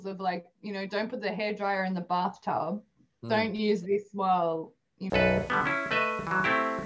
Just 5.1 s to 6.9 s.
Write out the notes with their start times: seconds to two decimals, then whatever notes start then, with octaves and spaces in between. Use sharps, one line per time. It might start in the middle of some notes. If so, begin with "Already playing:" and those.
5.12 B1 F#2 A4 B4
5.50 D3 G3 B3
5.66 C#4 E4
5.91 A3 B4 D#5 E5
6.27 E3 F#3
6.44 A3 C4 E4 G4